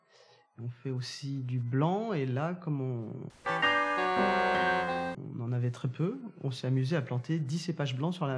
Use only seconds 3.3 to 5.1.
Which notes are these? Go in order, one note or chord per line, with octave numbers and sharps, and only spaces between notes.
E3 C#4 G4 B4 C#5 A5
D4 B4 G#5 A#5 D6 G6 C7
F#3
C2 G3 C5
F2 G6
C4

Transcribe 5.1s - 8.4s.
on en avait très peu, on s'est amusé à planter 10 cépages blancs sur la